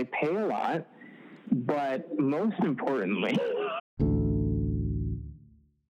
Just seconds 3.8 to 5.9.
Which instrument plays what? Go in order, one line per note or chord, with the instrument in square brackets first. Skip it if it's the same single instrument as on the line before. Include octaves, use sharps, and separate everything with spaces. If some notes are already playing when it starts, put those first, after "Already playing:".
[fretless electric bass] A1 D2 A3